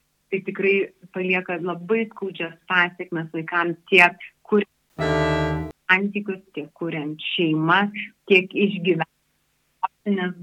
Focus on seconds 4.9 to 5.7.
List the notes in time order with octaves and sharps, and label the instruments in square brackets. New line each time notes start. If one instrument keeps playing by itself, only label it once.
[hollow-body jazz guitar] D#2 [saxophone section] D3 D#3 E5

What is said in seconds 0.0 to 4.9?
tai tikrai palieka labai skaudžias pasiekmes vaikams tiek kuriant